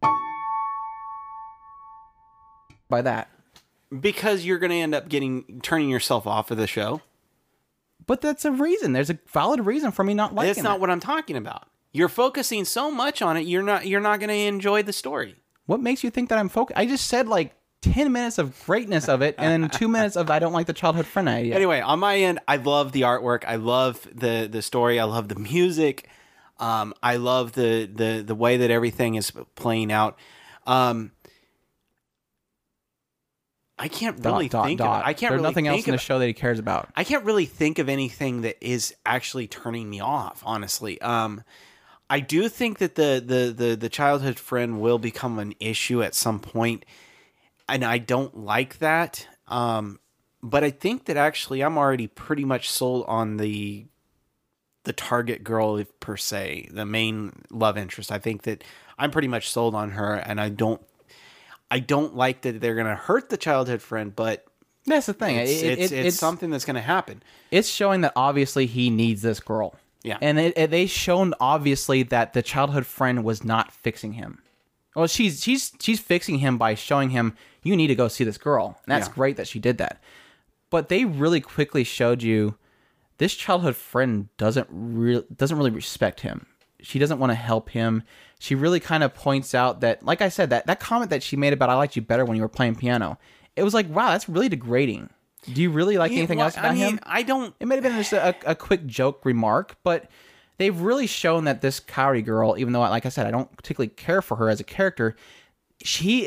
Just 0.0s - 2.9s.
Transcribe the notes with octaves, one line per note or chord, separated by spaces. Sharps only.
A5 C#6